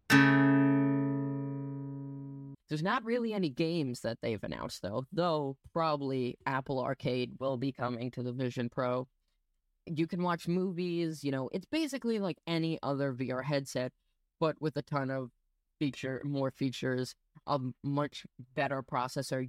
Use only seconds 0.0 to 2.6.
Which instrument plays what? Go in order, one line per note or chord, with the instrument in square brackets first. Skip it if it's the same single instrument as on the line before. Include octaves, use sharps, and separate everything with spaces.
[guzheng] C#3 A3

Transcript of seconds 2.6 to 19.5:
There's not really any games that they've announced though, though probably Apple Arcade will be coming to the Vision Pro. You can watch movies, you know, it's basically like any other VR headset, but with a ton of feature, more features, a much better processor.